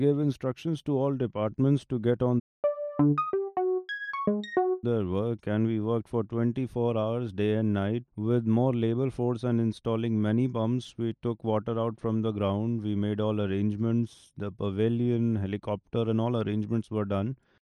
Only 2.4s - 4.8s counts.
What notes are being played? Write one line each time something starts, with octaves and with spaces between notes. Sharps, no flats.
D5
D3
D#6
G4
F#4
G#6
C#6
G#3
A#6
F#4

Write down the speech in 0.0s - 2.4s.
gave instructions to all departments to get on